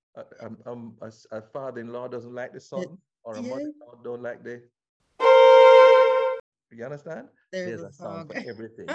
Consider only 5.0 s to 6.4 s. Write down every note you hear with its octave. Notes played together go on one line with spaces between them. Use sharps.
A#4 C5